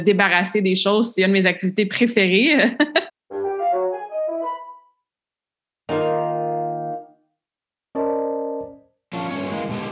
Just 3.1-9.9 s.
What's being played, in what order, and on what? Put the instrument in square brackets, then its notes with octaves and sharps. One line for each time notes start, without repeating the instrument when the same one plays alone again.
[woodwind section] G2
G4
F5
F#3
G#5
D#5
E4
B5
[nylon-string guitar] D#3 A4 A#4 [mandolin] A#3 F4 A#5 [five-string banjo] D#4
[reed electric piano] C#4 A#4 C5 D5 D#5 A5
[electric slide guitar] F3 C#4 D4
G2 C#4 C#5
E3 G#3 A#3
B2 D3 G#3 G4 G#4